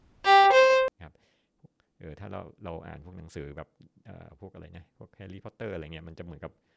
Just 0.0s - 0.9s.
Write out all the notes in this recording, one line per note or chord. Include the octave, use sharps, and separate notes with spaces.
G4
C5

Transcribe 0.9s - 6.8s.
ครับเออถ้าเราเราอ่านพวกหนังสือแบบพวกอะไรนะพวกแฮร์รี่พอตเตอร์อะไรเงี้ยมันจะเหมือนกับ